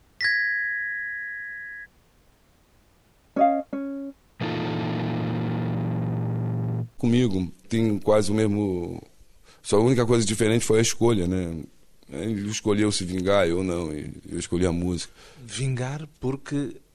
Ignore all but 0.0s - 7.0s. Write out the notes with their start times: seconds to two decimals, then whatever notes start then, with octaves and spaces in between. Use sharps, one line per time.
0.21 G#6 A#6 B6
3.36 C#4 D#5 F5
3.73 C#4
4.41 A#2 E3 A#3 D#4 F4 A4